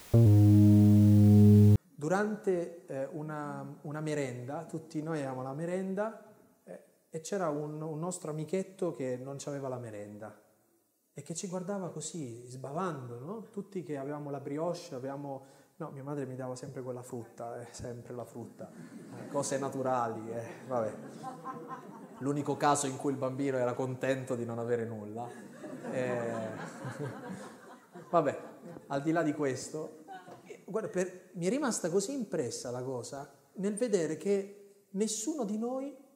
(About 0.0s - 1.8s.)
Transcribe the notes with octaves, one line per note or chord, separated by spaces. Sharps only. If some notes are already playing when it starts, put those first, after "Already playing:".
A#2
G#2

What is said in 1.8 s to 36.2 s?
durante eh, una, una, merenda, tutti noi avevamo la merenda eh, e c'era un, un, nostro amichetto che non aveva la merenda e che ci guardava così, sbavando, no? Tutti che avevamo la brioche, avevamo... No, mia madre mi dava sempre quella frutta, eh, sempre la frutta, eh, cose naturali, eh, vabbè. L'unico caso in cui il bambino era contento di non avere nulla. Eh, vabbè, al di là di questo, guarda, per, mi è rimasta così impressa la cosa nel vedere che nessuno di noi